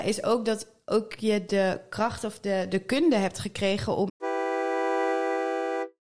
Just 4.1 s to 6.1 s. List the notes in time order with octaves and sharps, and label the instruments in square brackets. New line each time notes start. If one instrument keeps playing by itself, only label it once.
[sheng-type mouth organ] E4 G4 B4